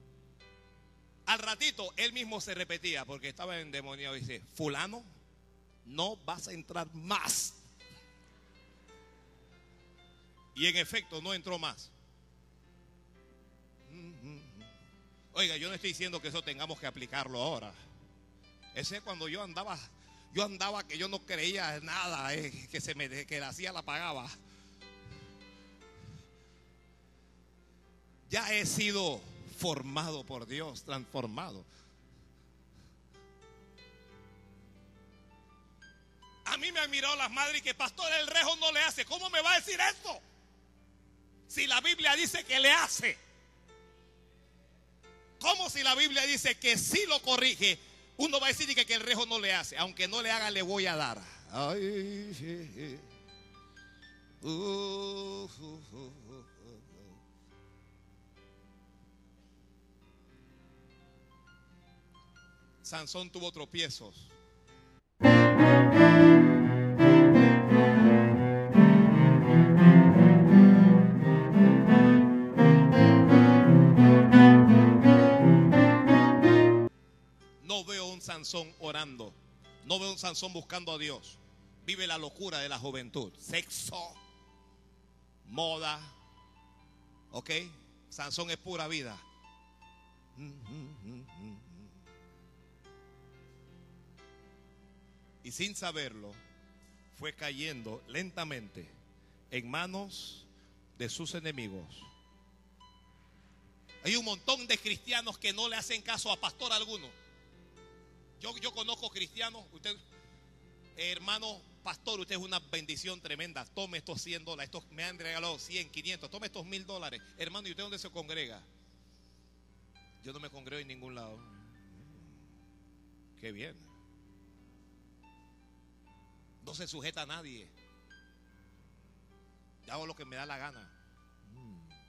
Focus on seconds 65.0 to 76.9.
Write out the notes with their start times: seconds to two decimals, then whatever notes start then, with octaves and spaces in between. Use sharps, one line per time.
65.23 A#2 C4 D4
65.58 B2 C#4 D#4
65.93 A2 E3 D4 E4
66.29 B2
66.63 B2
66.98 C3 D#3 D4 E4
67.33 B2 A#3 C4
67.68 B2 A3 B3
68.03 A#2
68.38 B2
68.73 C3 D#3 G3 A3
69.08 C3 D#3
69.42 B2 E3
69.77 C3 E3 F3
70.12 A#2 E3 F#3
70.48 B2 F3 G3
70.83 B2
71.18 C3 D#3
71.53 C3 E3 G3 A3
71.87 B2 A3 B3
72.23 B2
72.57 C3 D#3 A#3 C4
72.92 A2 E3 A#3 C4
73.27 A#2 B3 C#4
73.62 C3 E3
73.97 B2 A3 B3
74.32 B2 A3 B3
74.67 A#2 A3 B3
75.02 A#2 B3 C#4
75.37 C3 E3
75.72 A#2 C4 D4
76.07 B2 C#4 D#4
76.42 A#2 D#4 F4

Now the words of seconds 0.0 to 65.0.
Al ratito él mismo se repetía porque estaba endemoniado y dice, fulano, no vas a entrar más. Y en efecto no entró más. Oiga, yo no estoy diciendo que eso tengamos que aplicarlo ahora. Ese es cuando yo andaba, yo andaba que yo no creía nada, eh, que se me que la hacía la pagaba. Ya he sido formado por Dios, transformado. A mí me han mirado las madres que pastor el rejo no le hace. ¿Cómo me va a decir esto? Si la Biblia dice que le hace. ¿Cómo si la Biblia dice que si lo corrige? Uno va a decir que, el rejo no le hace. Aunque no le haga, le voy a dar. Sansón tuvo tropiezos.